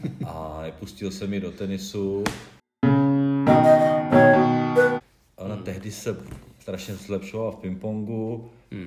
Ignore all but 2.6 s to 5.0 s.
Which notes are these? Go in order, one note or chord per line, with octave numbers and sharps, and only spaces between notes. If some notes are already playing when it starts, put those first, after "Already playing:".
C#3
B2 D#3 D#5
D#5
D#5
B2 D#3 C#5
B2
B4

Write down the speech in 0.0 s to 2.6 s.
a nepustil jsem mi do tenisu.